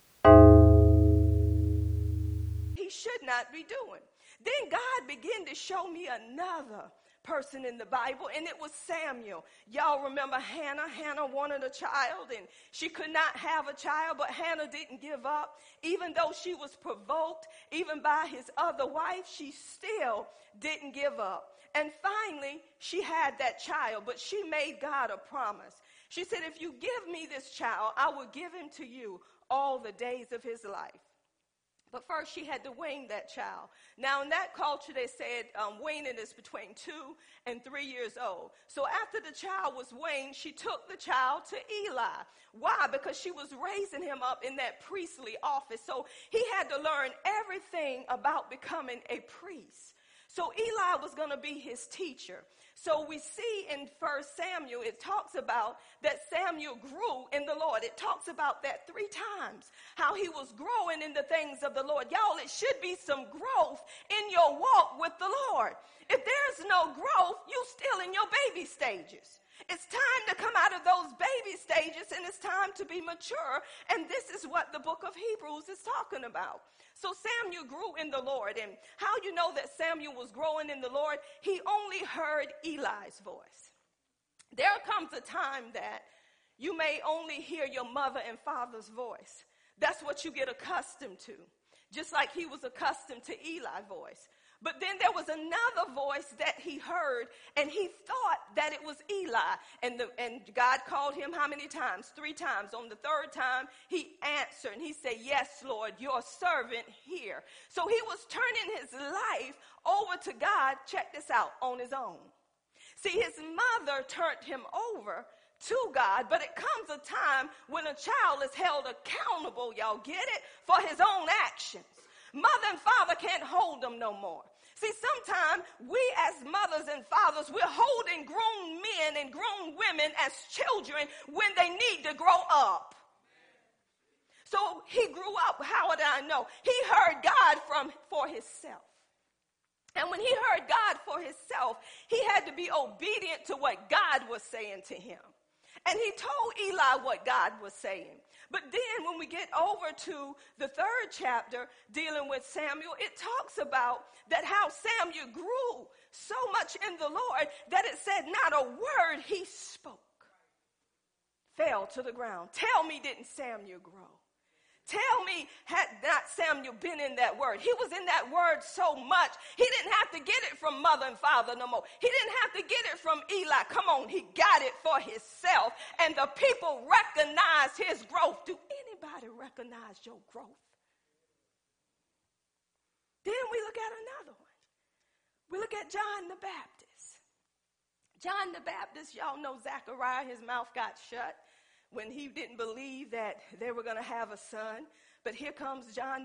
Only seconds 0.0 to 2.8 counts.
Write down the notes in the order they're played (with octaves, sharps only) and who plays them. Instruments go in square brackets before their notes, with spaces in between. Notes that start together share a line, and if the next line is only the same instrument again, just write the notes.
[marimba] D#2 G#2 D#4 G#4 C5 E5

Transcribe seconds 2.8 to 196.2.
he should not be doing. Then God began to show me another person in the Bible, and it was Samuel. Y'all remember Hannah? Hannah wanted a child, and she could not have a child, but Hannah didn't give up. Even though she was provoked, even by his other wife, she still didn't give up. And finally, she had that child, but she made God a promise. She said, If you give me this child, I will give him to you all the days of his life. But first, she had to wean that child. Now, in that culture, they said um, weaning is between two and three years old. So, after the child was weaned, she took the child to Eli. Why? Because she was raising him up in that priestly office. So, he had to learn everything about becoming a priest. So Eli was going to be his teacher. So we see in First Samuel, it talks about that Samuel grew in the Lord. It talks about that three times, how he was growing in the things of the Lord. Y'all, it should be some growth in your walk with the Lord. If there's no growth, you're still in your baby stages. It's time to come out of those baby stages and it's time to be mature. And this is what the book of Hebrews is talking about. So Samuel grew in the Lord. And how you know that Samuel was growing in the Lord? He only heard Eli's voice. There comes a time that you may only hear your mother and father's voice. That's what you get accustomed to. Just like he was accustomed to Eli's voice. But then there was another voice that he heard, and he thought that it was Eli. And, the, and God called him how many times? Three times. On the third time, he answered, and he said, Yes, Lord, your servant here. So he was turning his life over to God, check this out, on his own. See, his mother turned him over to God, but it comes a time when a child is held accountable, y'all get it, for his own actions. Mother and father can't hold them no more. See, sometimes we as mothers and fathers, we're holding grown men and grown women as children when they need to grow up. So he grew up. How would I know? He heard God from for himself. And when he heard God for himself, he had to be obedient to what God was saying to him. And he told Eli what God was saying. But then when we get over to the third chapter dealing with Samuel, it talks about that how Samuel grew so much in the Lord that it said not a word he spoke fell to the ground. Tell me, didn't Samuel grow? Tell me, had not Samuel been in that word? He was in that word so much, he didn't have to get it from mother and father no more. He didn't have to get it from Eli. Come on, he got it for himself. And the people recognized his growth. Do anybody recognize your growth? Then we look at another one. We look at John the Baptist. John the Baptist, y'all know Zachariah, his mouth got shut when he didn't believe that they were going to have a son. But here comes John